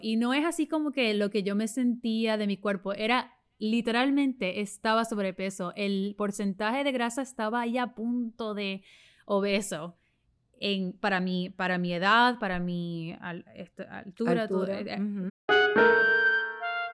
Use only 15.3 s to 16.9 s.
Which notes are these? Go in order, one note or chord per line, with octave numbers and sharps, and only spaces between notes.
G#4 F#5
A3 A#4 G6
F5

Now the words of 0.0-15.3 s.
y no es así como que lo que yo me sentía de mi cuerpo, era literalmente estaba sobrepeso, el porcentaje de grasa estaba ahí a punto de obeso. En, para, mi, para mi edad, para mi altura, Todo, eh,